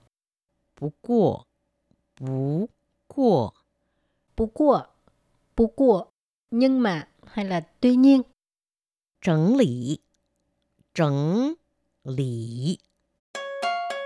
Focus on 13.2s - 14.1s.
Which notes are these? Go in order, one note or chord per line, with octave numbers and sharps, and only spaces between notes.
C#5
F5 C#6
C#5